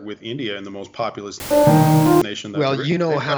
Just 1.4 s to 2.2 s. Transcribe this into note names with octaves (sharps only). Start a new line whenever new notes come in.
D4
D#3
F4